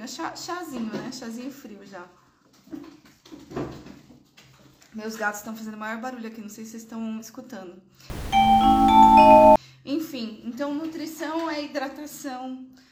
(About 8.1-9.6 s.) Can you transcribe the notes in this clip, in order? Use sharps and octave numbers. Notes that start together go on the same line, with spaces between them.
A3 G5
C#4 E4
A3 A5
A5
C#4 E4 D#5
D#5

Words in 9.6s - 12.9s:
Enfim, então nutrição é hidratação,